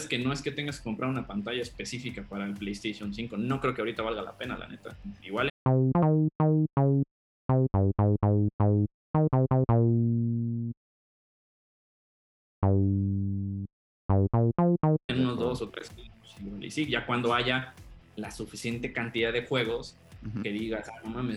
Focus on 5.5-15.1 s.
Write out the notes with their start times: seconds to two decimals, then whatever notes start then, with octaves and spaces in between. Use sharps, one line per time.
5.66 C3
5.95 F3
6.02 D#3
6.40 D#3
6.77 C#3
7.49 C3
7.74 G2
7.99 G#2
8.23 G#2
8.60 G#2
9.14 D#3
9.33 C3
9.51 C3
9.69 A#2
12.63 G2
14.09 G2
14.34 A#2
14.58 F3
14.83 D#3